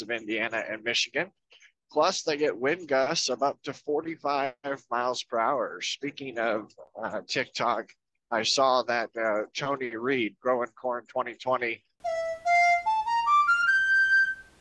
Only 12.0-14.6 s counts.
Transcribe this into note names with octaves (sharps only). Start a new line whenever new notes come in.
F5
E5
F5
A5
A#5
D6
F6
G6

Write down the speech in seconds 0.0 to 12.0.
of Indiana and Michigan. Plus, they get wind gusts of up to 45 miles per hour. Speaking of uh, TikTok, I saw that uh, Tony Reed, Growing Corn 2020,